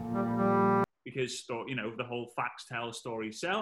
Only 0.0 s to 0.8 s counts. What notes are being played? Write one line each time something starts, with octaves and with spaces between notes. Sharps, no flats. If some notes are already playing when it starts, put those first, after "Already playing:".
Already playing: A#2 F3 A#3 A4
G3
G3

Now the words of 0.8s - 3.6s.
because, you know, the whole facts tell, stories sell.